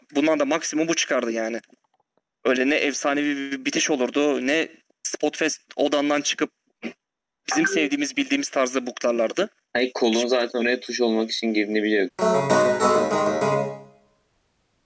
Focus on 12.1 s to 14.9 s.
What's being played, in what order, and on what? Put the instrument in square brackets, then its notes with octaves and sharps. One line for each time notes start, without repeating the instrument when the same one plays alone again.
[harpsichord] F#3 A3
C#3
G#3 B3 D#4 F#4
B2
G#3 B3 F#4 A4
D#2
D#3 G#3
D#2
C#3 G#3